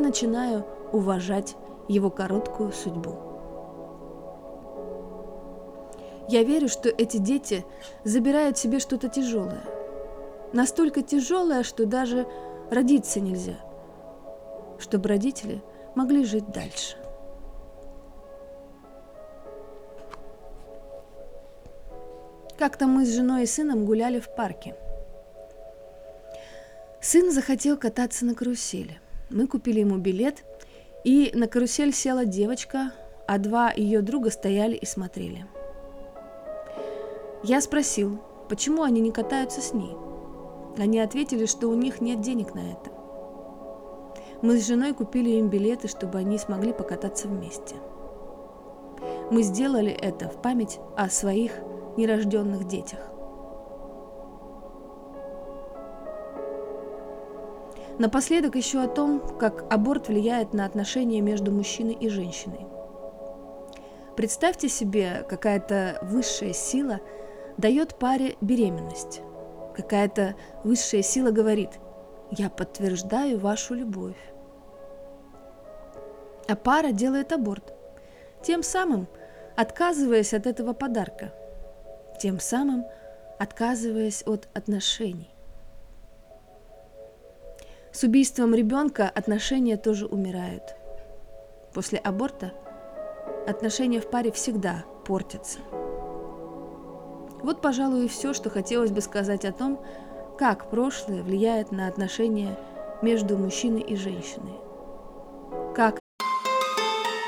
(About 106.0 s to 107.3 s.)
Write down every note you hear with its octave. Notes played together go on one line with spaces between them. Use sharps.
C6
C5
D#6
A4
A#5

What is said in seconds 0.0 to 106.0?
начинаю уважать его короткую судьбу. Я верю, что эти дети забирают себе что-то тяжелое. Настолько тяжелое, что даже родиться нельзя, чтобы родители могли жить дальше. Как-то мы с женой и сыном гуляли в парке. Сын захотел кататься на карусели. Мы купили ему билет, и на карусель села девочка, а два ее друга стояли и смотрели– я спросил, почему они не катаются с ней. Они ответили, что у них нет денег на это. Мы с женой купили им билеты, чтобы они смогли покататься вместе. Мы сделали это в память о своих нерожденных детях. Напоследок еще о том, как аборт влияет на отношения между мужчиной и женщиной. Представьте себе, какая-то высшая сила– дает паре беременность. Какая-то высшая сила говорит, я подтверждаю вашу любовь. А пара делает аборт, тем самым отказываясь от этого подарка, тем самым отказываясь от отношений. С убийством ребенка отношения тоже умирают. После аборта отношения в паре всегда портятся– вот, пожалуй, и все, что хотелось бы сказать о том, как прошлое влияет на отношения между мужчиной и женщиной. как